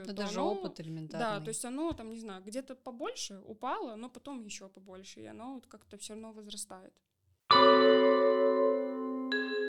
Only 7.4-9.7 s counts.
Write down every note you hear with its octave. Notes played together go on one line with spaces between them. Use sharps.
C4 F#4 A4 C#5 B5 D6
G#4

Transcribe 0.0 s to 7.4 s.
Это даже оно, опыт элементарный. Да, то есть оно там, не знаю, где-то побольше упало, но потом еще побольше, и оно вот как-то все равно возрастает.